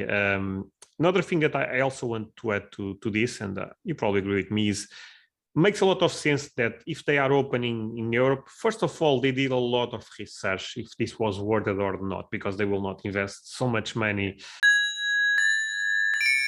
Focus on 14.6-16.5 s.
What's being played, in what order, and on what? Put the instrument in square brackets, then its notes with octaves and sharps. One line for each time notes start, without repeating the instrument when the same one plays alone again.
[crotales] G#6
A6
A6
D7
C#7